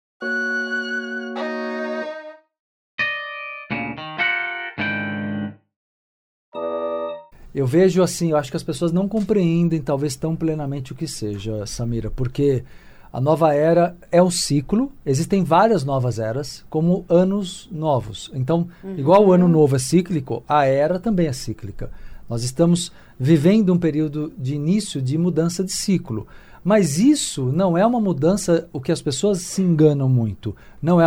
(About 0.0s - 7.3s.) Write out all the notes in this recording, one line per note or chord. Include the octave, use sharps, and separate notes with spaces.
A#3 F#4 C#5 F#6
D#4
D5 D#5
D2 A#2 C#3
D#3
F4 G4 A4 A#4 F#5
C#2 G#2 D3 D#3 E4 G5
E2 D5 A5 A#5 D#6